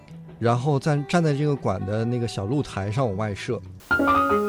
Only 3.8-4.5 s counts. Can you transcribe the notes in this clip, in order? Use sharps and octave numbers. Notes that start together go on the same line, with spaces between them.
F6
C#4
D6
D#6
G#3 D#6